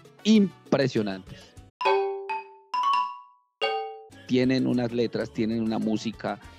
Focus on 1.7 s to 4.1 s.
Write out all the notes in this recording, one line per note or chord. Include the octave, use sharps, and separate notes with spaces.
B5
G4 C#5 G5 A5
A5
B5
C#6
B5
A4 C#5 G5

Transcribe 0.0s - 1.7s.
impresionantes.